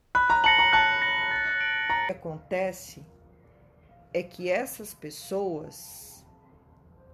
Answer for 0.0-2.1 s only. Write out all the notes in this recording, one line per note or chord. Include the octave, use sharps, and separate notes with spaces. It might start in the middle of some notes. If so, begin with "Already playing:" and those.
B5 F#6
A#5
A5 A#6 C#7 F#7
A#5
A5 F#6
A#6 C#7 F#7
A6
D7 F#7
A#5 A6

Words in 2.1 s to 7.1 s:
acontece é que essas pessoas